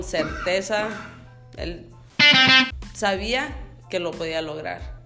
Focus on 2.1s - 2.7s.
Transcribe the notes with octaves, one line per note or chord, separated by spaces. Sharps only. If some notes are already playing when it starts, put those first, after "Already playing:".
D4
C4
C4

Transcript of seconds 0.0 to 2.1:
certeza, él